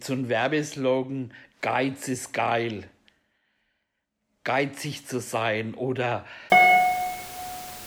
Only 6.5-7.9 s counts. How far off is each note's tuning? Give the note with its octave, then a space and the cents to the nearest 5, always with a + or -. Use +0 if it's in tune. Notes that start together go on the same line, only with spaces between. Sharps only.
F#5 -25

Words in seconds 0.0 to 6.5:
es so einen Werbeslogan, Geiz ist geil. Geizig zu sein oder